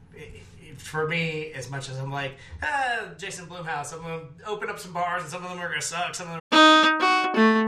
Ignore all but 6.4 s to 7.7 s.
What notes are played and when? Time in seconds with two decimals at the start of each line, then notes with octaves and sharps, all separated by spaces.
6.52 D#4
7.00 F#4
7.36 A3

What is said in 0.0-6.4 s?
it, it- for me as much as i'm like ah, jason Blumhouse i'm going to open up some bars and some of them are going to suck some of them